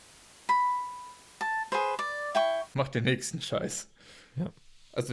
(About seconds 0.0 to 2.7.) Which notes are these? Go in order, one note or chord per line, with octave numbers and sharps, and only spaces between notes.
B5
A5
G#4 B4 C5
D5
E4 G5 C#6